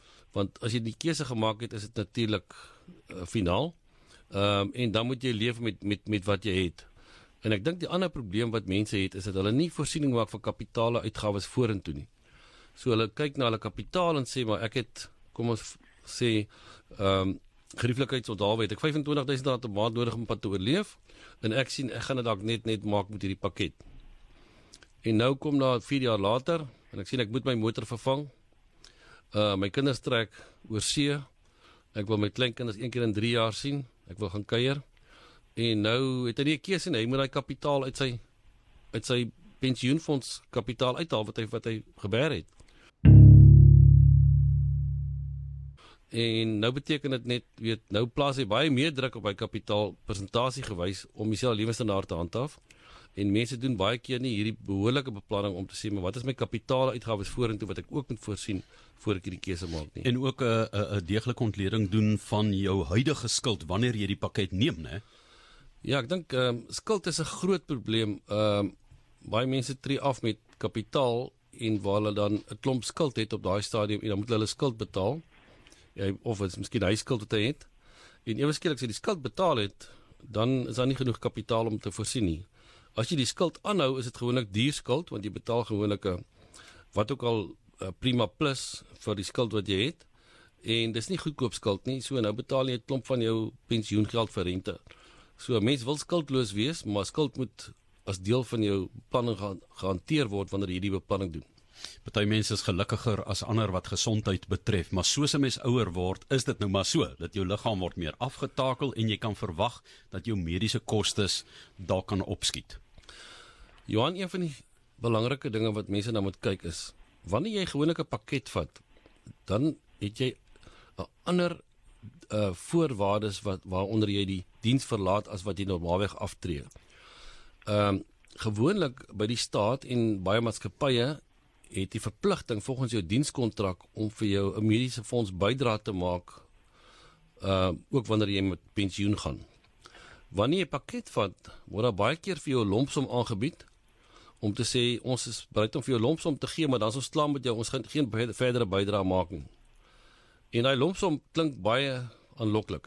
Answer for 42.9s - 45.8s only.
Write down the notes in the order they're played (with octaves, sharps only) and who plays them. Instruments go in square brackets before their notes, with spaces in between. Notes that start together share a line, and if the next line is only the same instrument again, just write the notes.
[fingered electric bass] C#2 G#2